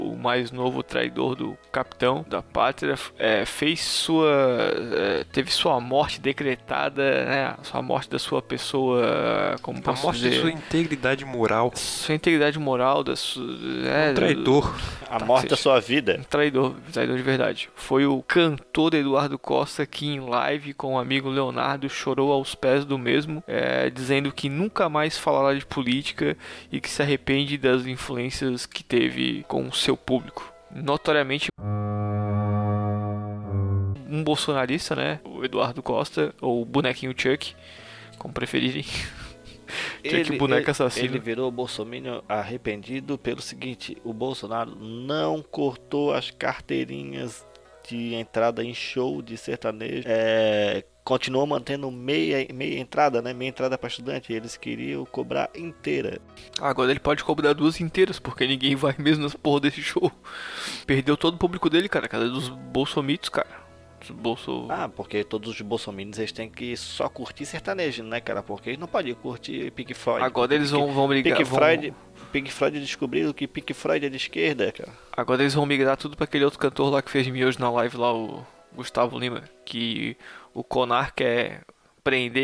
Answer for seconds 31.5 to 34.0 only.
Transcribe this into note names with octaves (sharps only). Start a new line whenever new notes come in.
G#2
G2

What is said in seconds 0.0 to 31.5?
o mais novo traidor do capitão da pátria, é, fez sua. é, teve sua morte decretada, né? Sua morte da sua pessoa. Como A posso morte dizer? de sua integridade moral. sua integridade moral, da sua. É, Um traidor. A morte da sua vida. Um traidor, traidor de verdade. Foi o cantor Eduardo Costa que em live com o amigo Leonardo chorou aos pés do mesmo, é, dizendo que nunca mais falará de política e que se arrepende das influências que teve com o seu público. Notoriamente